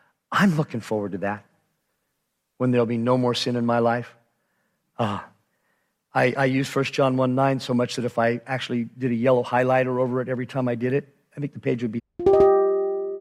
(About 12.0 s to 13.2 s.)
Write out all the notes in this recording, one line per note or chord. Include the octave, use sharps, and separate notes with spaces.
F4
G4
D#5
G4